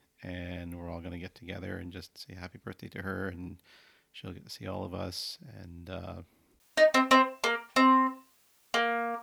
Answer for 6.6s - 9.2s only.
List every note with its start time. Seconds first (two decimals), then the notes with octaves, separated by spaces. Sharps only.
6.77 D#4
6.94 C4
7.11 C4
7.44 A#3
7.76 C4
8.74 A#3